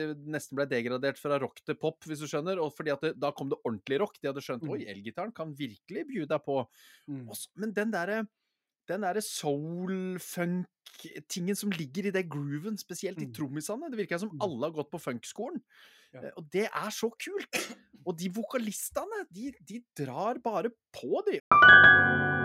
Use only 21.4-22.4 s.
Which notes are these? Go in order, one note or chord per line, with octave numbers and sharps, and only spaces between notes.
D6
F#6
G#6
G6
G#6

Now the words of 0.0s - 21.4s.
nesten ble degradert fra rock til pop, hvis du skjønner, og fordi at det, da kom det ordentlig rock, de hadde skjønt Mm. oi, elgitaren kan virkelig bjude deg på. Mm. Også, men den derre den derre soul-funk-tingen som ligger i det grooven, spesielt i Mm. trommisene, det virker som Mm. alle har gått på funkskolen. Ja. Eh, Og det er så kult! Og de vokalistene, de, de drar bare på, de.